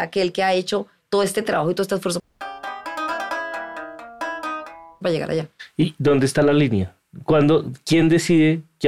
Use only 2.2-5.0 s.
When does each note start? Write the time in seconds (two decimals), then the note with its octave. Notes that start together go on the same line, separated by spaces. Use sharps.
2.41 C#3 G4
2.63 G#3 B3 G4
2.86 E3 E4
2.97 D#4
3.08 G3 A#3 E4
3.20 G4
3.31 C#3 E4
3.54 E3 G3 A#3
3.76 D#3
3.99 A#3
4.21 D#3 E4
4.43 G#3 B3 D#4
4.66 E3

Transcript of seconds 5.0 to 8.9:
para llegar allá. ¿Y dónde está la línea? Cuando, ¿Quién decide que